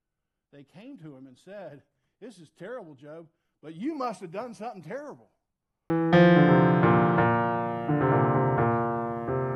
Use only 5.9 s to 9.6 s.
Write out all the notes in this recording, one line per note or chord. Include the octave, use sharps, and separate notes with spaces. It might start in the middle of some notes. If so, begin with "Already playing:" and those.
Already playing: E3
F3
D3
C3
A#2
A#2
D3
C3
A#2
C3
A#2
C3